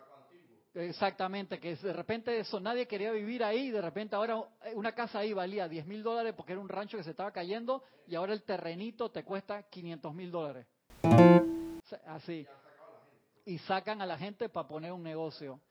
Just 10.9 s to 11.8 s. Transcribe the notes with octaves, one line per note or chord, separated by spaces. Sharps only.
E3
A#2
F3